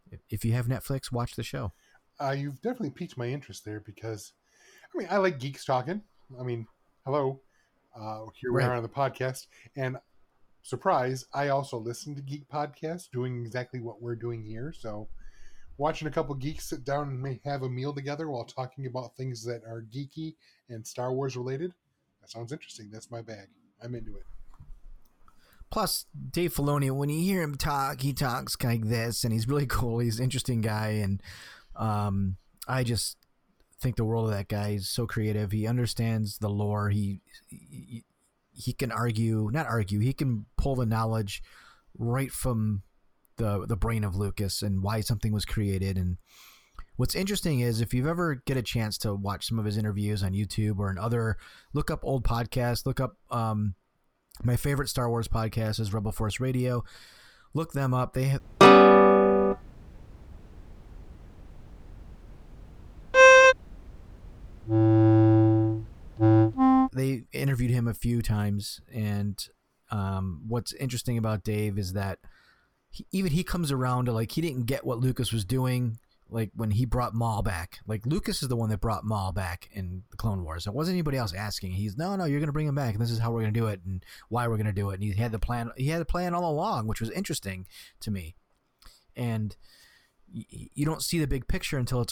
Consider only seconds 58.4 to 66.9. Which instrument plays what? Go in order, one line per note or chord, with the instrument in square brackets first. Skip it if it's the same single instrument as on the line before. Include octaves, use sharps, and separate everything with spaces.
[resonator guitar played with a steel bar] G3 B3 C#4
[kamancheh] C5
[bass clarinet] A2
A2
C4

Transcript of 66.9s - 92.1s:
they interviewed him a few times, and um, what's interesting about Dave is that he, even he comes around to like he didn't get what Lucas was doing. Like when he brought Maul back, like Lucas is the one that brought Maul back in the Clone Wars. It wasn't anybody else asking. He's no, no, you're to bring him back, and this is how we're to do it, and why we're to do it. And he had the plan. He had the plan all along, which was interesting to me. And you don't see the big picture until it's